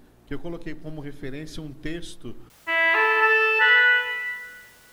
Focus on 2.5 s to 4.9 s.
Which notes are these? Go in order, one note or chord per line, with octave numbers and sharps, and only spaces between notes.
E4
A4
A4
B4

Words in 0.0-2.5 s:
que eu coloquei como referência um texto